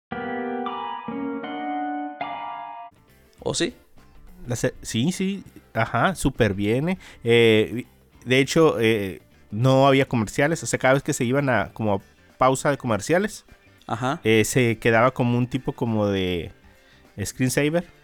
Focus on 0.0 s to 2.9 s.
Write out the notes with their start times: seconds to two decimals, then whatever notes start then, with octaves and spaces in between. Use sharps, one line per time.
0.12 A#3 B3 G4
0.66 G#5 A#5 B5 D6
1.08 A#3 C#4
1.43 D4 D#5 F#5 C6
2.21 F5 G#5 A#5 B5 D6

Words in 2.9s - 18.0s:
¿O sí? La se- sí, sí, ajá, súper bien. eh. Eh, de hecho, eh, no había comerciales, o sea, cada vez que se iban a como pausa de comerciales, Ajá. eh, se quedaba como un tipo como de screensaver,